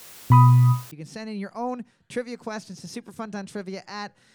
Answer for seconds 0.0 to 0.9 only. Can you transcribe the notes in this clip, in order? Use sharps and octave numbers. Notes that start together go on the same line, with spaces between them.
B2 B5 D#6